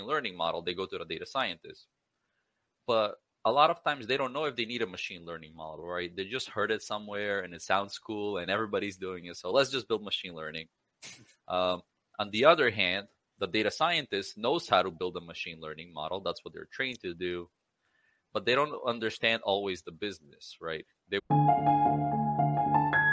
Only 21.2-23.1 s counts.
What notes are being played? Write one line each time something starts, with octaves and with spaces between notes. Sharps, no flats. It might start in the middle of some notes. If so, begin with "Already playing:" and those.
D3 G#5
F5
D2
G#5
D2 F5
A3 G#5
D3 F5
G#5
D2
A5
G#6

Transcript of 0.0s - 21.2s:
learning model? They go to the data scientist. But a lot of times they don't know if they need a machine learning model, right? They just heard it somewhere and it sounds cool and everybody's doing it. So let's just build machine learning. Um, on the other hand, the data scientist knows how to build a machine learning model. That's what they're trained to do. But they don't understand always the business, right? They